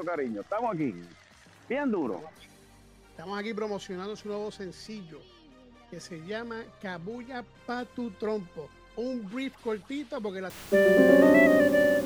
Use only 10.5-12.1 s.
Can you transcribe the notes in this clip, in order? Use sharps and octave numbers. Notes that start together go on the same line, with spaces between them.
G3 D5
F#3
C4
C#4
D4 D#5
E5
D#5
D5
D5